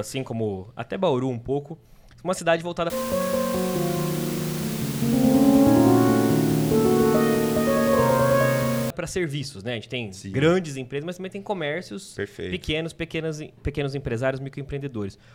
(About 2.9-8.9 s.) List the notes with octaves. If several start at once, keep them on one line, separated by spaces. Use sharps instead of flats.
A#3 C5
F#3 C#5
A#3 C5
F#3 F#4
D#3 F4
D#3
A#3
D#3
A3
C#3
C#3 A#3
C4
A3 C4
C#4
A3 C#4
C#4
A#2 D#4
F4
A#2 F#4
A3
D#3
D#3
A#3 A4
F#4
A#3
A4
A#3 D#5
A#3
A#3 D#5
C#5
A#3 D#5
C#5
C5
C3 A#4
C5
C3 C#5
C#5
C3 D#5
A#3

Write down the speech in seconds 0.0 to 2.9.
assim como até Bauru um pouco, uma cidade voltada